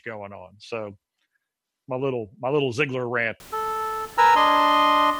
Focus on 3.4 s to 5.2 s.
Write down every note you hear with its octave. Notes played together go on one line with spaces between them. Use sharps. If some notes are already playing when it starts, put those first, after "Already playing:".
A4
A#4 B4 G#5 A#5 E6
D4 D#5 C6